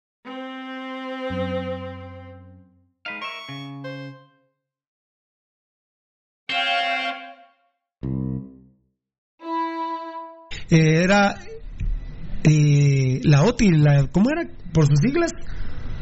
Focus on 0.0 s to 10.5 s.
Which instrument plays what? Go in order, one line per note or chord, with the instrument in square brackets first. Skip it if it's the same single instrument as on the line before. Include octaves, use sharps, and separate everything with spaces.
[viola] C4 C5
[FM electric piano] F#2
[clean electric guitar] G#3 B4 F5 [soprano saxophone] D#4
[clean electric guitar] A#4 E5 [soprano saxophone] C#6
[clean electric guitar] C#3
[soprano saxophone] C5
[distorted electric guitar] C4 [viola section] C#5 F5 G5
[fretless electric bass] C2
[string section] E4